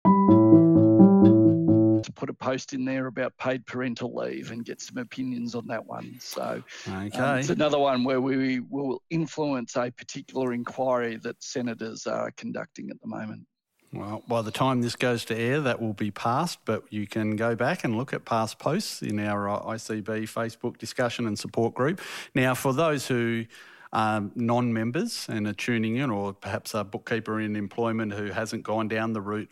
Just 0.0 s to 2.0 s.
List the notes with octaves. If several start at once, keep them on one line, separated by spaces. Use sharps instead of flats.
G3 B5
A2
E3
A2
G3
A2
E3
A2